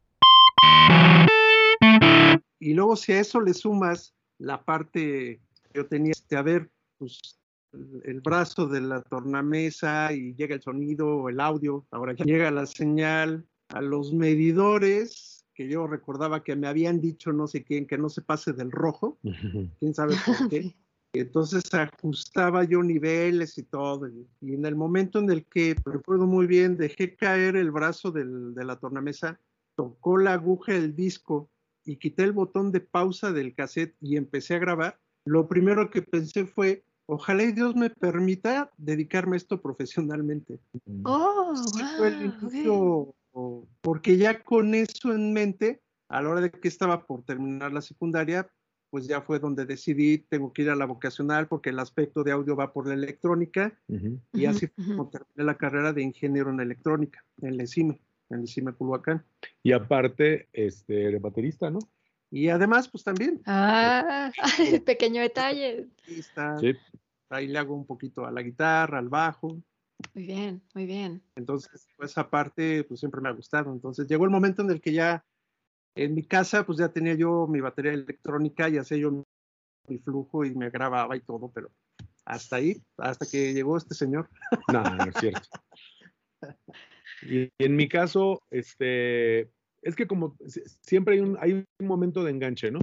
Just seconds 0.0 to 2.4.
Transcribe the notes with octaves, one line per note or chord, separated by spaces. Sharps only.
C6
D#2 C6
E3 F#3
A4
A3
D3 E4